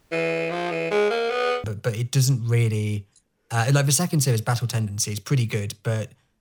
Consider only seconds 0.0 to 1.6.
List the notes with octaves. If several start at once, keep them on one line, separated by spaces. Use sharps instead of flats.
E3
F3
E3
G#3
A#3
B3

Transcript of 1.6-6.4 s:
but but it doesn't really. Uh, like the second series, Battle Tendency is pretty good, but